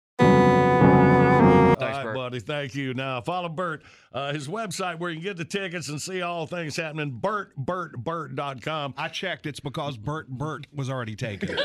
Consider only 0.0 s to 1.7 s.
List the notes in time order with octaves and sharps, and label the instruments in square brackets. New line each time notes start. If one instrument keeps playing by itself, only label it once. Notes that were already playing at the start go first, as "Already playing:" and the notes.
[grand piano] G1 F2 C#3 F#3 [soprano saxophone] B3
[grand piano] G1 F2 C#3 F#3
[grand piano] G1 F2 C#3 F#3 [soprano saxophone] A#3